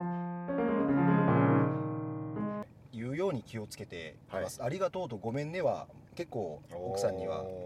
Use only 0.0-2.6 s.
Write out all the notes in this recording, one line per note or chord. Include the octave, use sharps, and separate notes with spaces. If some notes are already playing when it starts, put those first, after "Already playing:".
Already playing: F3
C#4
A#3
G#3
C#3
C#3
F3
G#3
C#3
A#2
C#3
D#3
G#3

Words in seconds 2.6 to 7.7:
言うように気をつけています、ありがとうとごめんねは結構奥さんには